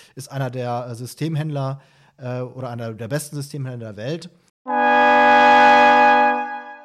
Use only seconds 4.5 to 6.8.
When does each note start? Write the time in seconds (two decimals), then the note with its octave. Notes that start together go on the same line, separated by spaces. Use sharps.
4.69 B3 D4 G#5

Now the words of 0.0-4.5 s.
ist einer der Systemhändler äh, oder einer der besten Systemhändler der Welt